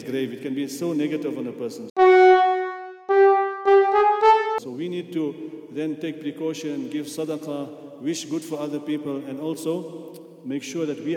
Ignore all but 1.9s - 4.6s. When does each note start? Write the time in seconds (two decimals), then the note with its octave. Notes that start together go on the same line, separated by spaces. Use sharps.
1.98 F#4
3.10 G4
3.66 G4
3.94 G#4
4.22 A4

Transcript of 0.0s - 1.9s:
grave. It can be so negative on a person.